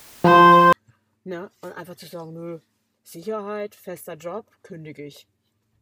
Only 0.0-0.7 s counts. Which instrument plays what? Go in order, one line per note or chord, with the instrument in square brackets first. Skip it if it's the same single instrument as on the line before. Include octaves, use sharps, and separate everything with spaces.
[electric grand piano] F3 [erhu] C5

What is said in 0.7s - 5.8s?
ne? Und einfach zu sagen, nö, Sicherheit, fester Job, kündige ich.